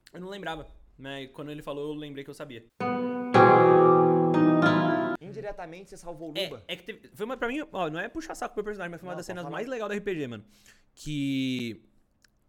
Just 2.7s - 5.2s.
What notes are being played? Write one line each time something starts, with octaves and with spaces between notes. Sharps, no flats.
B3
B2 E3 C4 G#4 G5 D6
D#4
E4 F4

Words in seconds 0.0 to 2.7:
Eu não lembrava. Mas quando ele falou, eu lembrei que eu sabia.